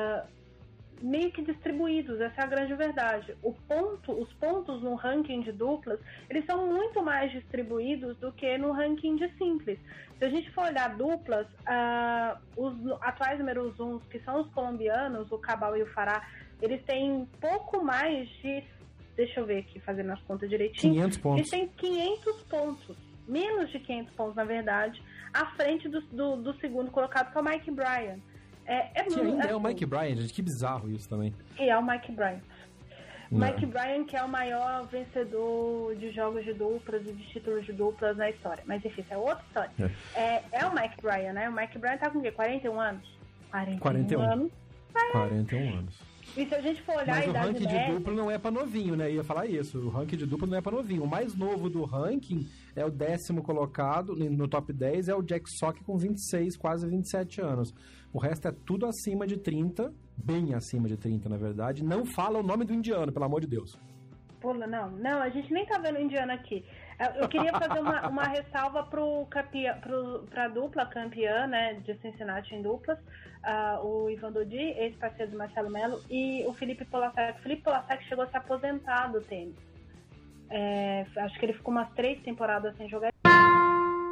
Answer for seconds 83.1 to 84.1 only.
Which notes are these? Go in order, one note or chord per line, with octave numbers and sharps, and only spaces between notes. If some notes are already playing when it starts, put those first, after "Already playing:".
F4